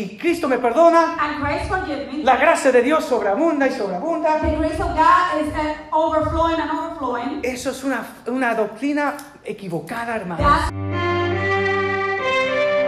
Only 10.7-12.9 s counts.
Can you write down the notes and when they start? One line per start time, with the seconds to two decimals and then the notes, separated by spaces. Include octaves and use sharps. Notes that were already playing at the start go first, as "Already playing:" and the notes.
Already playing: G2 G3 D4
10.94 F4
11.36 G4
12.22 C3 G3 C4 C5
12.50 D5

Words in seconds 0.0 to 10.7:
y Cristo me perdona, and Christ forgive me, la gracia de Dios sobreabunda y sobreabunda. the grace of God is overflowing and overflowing. Eso es una, una doctrina equivocada, hermano. That's